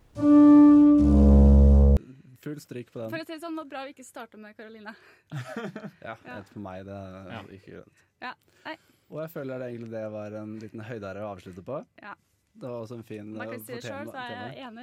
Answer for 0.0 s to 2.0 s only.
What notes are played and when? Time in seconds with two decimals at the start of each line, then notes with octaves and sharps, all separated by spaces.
0.20 D4
1.02 C#2